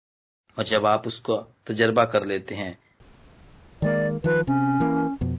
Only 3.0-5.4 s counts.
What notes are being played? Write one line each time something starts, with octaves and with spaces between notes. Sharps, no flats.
D#3 G#3 A#3 D5
D#3 F3 B4
C3 C#4
E3 A#3
F2 B2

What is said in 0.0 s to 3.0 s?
और जब आप उसको तजर्बा कर लेते हैं